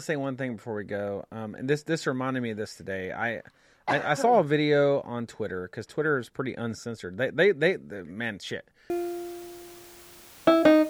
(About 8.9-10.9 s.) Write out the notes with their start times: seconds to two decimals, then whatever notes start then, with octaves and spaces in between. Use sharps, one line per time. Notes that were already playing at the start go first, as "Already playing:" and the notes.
Already playing: F4
10.47 E4
10.65 D#4